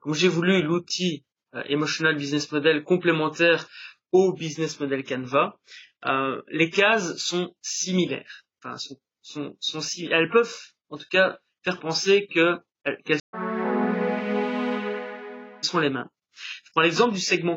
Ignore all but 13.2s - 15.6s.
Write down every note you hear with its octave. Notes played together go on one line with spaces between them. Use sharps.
F#3 A3
G#3 B3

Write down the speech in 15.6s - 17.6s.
sont les mêmes. Je prends l'exemple du segment